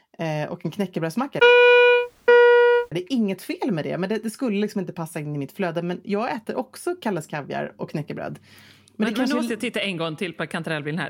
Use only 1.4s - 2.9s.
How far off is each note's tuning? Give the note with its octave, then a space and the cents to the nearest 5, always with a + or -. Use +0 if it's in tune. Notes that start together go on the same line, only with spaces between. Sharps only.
B4 -25
B4 -45